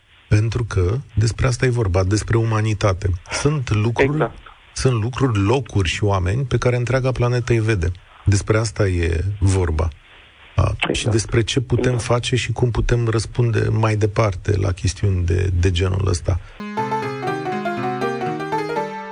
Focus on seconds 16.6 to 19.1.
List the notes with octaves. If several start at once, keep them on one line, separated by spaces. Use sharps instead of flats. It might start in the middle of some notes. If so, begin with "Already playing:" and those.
Already playing: G#3
C3 A4
A4
C3 G#4
F#4
D#3 G4
F#4
G#3
F4
C3
F#4
A#3 G4
F#4
D#3
G4
D#3 A4
G#4
A#4
G3 A4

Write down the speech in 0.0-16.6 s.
Pentru că despre asta e vorba, despre umanitate. Sunt lucruri, exact. sunt lucruri, locuri și oameni pe care întreaga planetă îi vede. Despre asta e vorba. A, exact. Și despre ce putem exact. face și cum putem răspunde mai departe la chestiuni de, de genul ăsta.